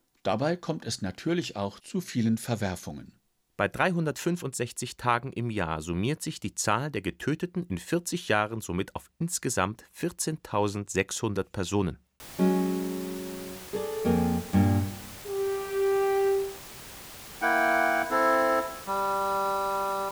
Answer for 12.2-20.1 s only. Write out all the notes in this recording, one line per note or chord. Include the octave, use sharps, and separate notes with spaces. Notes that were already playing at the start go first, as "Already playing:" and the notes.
F#3 G#3 C#4
G#4 A4 D5
F2 A#3 C4 G#4
G2 A#2
G4
A#3 E4 F#5 G5
C4 E4 A4
G3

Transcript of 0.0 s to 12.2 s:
Dabei kommt es natürlich auch zu vielen Verwerfungen. Bei 365 Tagen im Jahr summiert sich die Zahl der Getöteten in 40 Jahren somit auf insgesamt 14.600 Personen.